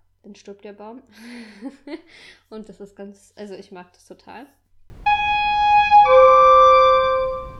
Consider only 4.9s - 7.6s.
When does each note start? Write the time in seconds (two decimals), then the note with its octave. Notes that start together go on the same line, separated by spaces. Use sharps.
5.07 G#5
6.06 C5 D6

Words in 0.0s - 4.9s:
dann stirbt der Baum. und das ist ganz, also ich mag das total.